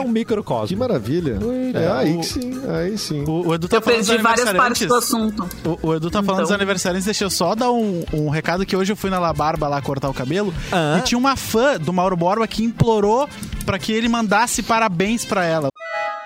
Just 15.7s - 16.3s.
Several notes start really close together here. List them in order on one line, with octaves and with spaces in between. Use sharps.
D#6 E5 F#6 D#5 G#5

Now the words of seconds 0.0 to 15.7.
Que um microcosmo. maravilha. É, aí que sim, aí sim. O, o Edu tá Eu falando perdi várias partes do assunto. O, o Edu tá falando Então. dos aniversariantes, deixa eu só dar um, um recado que hoje eu fui na La Barba lá cortar o cabelo Ah. e tinha uma fã do Mauro Borba que implorou pra que ele mandasse parabéns pra ela.